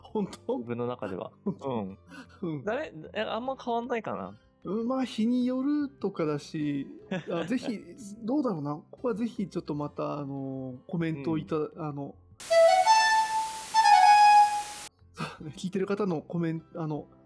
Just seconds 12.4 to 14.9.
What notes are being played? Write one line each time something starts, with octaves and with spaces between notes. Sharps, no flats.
E5
F#5
A5
A5
G#5
F#5
G#5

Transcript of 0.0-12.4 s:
本当？自分の中では。うん。うん。誰、えあんま変わんないかな。うん。まあ、日によるとかだし、あ ぜひ、どうだろうな。ここはぜひ、ちょっとまた、あの、コメントをいた、あの、